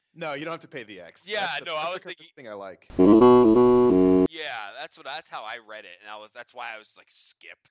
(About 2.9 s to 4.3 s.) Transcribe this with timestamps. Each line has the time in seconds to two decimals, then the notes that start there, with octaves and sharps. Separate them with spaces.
2.99 F#2
3.06 G#2
3.13 A2
3.21 B2
3.44 A2
3.55 B2
3.90 F#2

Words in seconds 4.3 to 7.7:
yeah, that's what that's how I read it, and I was that's why I was like skip.